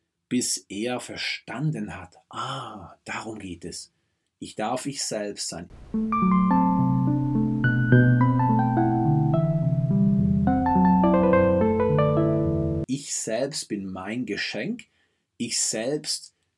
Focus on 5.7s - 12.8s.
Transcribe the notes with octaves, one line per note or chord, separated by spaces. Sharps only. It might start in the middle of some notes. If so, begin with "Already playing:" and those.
A3
D6
F#3
C6
C4 A5
C3
D4
A3
B2 F#6
B2 G6
C4 B5
A5
A3
G5
E4 F#5
D3
E3 E5
C3
G3
E2
C4 F#5
A5
F#3
A5
E4 D5
C5
B4
F#2 C5
A3 A4
B4
D3
D5
E4 E5
E2